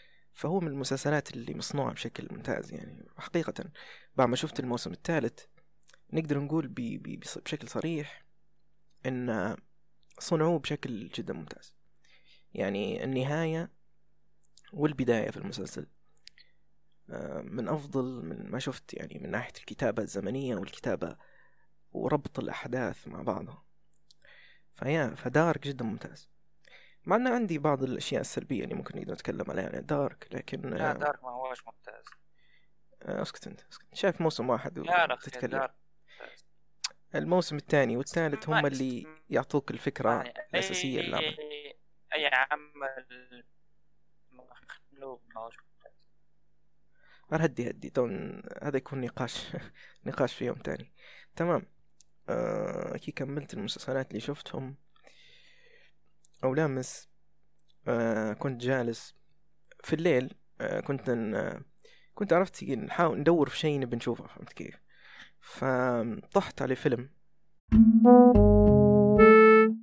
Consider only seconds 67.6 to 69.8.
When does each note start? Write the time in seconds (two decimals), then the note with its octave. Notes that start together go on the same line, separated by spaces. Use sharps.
67.72 A3 A#3
68.05 B3
68.35 G1 G#3
68.66 F2 C3
69.16 F#3 A3 A4